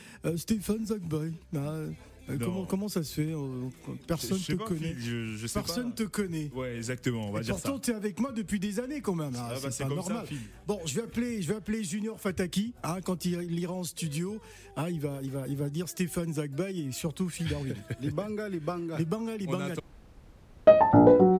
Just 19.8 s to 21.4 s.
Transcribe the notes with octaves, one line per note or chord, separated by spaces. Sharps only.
D#5
A5
A#1
B4
F#3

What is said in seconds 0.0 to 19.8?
euh. Hein Euh, comment, comment ça se fait Euh, Personne Je sais te pas, connaît. Phil, je, je sais Personne pas. te connaît. Ouais, exactement, on va Et dire pourtant, ça. tu es avec moi depuis des années quand même. hein. Ah bah, c'est ça, normal. Bon, je vais appeler, je vais appeler Junior Fataki hein, quand il, il ira en studio. hein, il va, il va, il va dire Stéphane Zagbay et surtout Phil Darwin. Les bangas, les bangas. les bangas, les bangas.